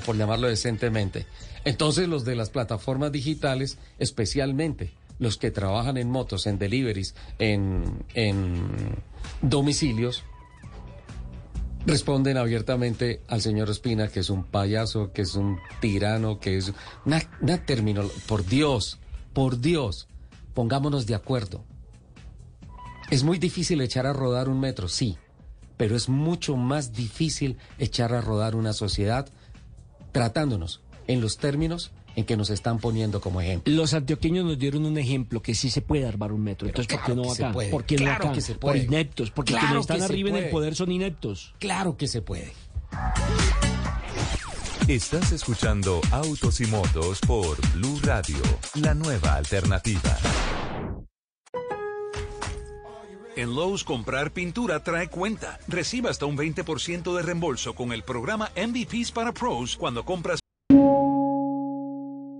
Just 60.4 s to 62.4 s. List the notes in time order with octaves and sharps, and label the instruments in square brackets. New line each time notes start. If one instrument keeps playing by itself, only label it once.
[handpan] C#4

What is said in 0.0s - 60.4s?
por llamarlo decentemente. Entonces los de las plataformas digitales, especialmente los que trabajan en motos, en deliveries, en, en domicilios, responden abiertamente al señor Espina que es un payaso, que es un tirano, que es una, una termino- Por Dios, por Dios, pongámonos de acuerdo. Es muy difícil echar a rodar un metro, sí, pero es mucho más difícil echar a rodar una sociedad tratándonos en los términos en que nos están poniendo como ejemplo. Los antioqueños nos dieron un ejemplo que sí se puede armar un metro. Entonces, ¿por qué claro no acá? puede, ¿Por qué no claro acá? que se Por puede. ineptos, porque Claro quienes están arriba en el poder son ineptos. Claro que se puede. Estás escuchando Autos y Motos por Blue Radio, la nueva alternativa. En Lowe's comprar pintura trae cuenta. Reciba hasta un 20% de reembolso con el programa MVPs para Pros cuando compras